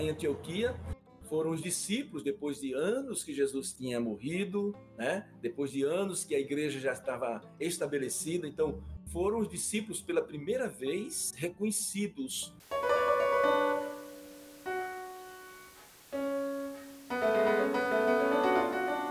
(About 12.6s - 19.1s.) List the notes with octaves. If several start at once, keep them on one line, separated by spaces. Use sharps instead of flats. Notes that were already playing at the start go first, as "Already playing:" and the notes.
C#5
B4
D5
C#5
D5
C#5
B4
D4
F#4
C#4
B3
A3
G#3
B3
C#4
B3
A3
B3
C#4
D4
F#4
F4
F#4
D4